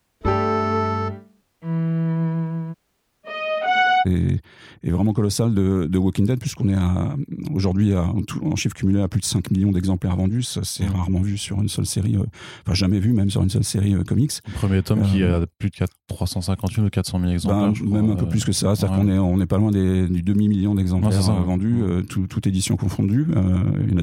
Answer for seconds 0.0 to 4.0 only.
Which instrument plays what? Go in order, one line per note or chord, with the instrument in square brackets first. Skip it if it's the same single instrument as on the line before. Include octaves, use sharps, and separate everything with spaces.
[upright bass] G2 [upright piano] G3 D4 G4 [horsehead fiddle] A3 [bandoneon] A4
[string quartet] E3
[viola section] D#5
F#5